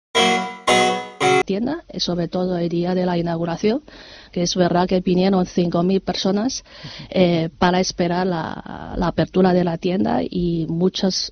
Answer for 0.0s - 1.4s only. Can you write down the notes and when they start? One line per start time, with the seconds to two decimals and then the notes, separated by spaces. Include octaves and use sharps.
0.15 F#3 A#3 E4
0.68 F#3 B3 D#4 G#4 C#5
1.21 C#3 F#3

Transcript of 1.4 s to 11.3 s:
tienda, eh, sobre todo el día de la inauguración, que es verdad que vinieron 5.000 personas eh, para esperar la, la apertura de la tienda y muchas,